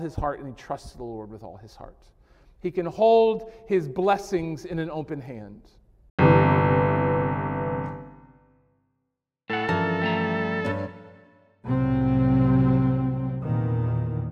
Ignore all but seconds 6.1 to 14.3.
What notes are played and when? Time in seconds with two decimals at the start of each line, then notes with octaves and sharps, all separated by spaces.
6.19 G1 C3 E3
9.50 A2 A4 F#5 G#5
9.69 G2 E3 F3 C#4 A#4 A5
10.02 G3 A3 A#5
10.65 G2 C#4
11.65 C2 A2 C3 F#3 C4
13.42 E2 A#2 D#3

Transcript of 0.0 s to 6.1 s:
his heart and he trusts the Lord with all his heart. He can hold his blessings in an open hand.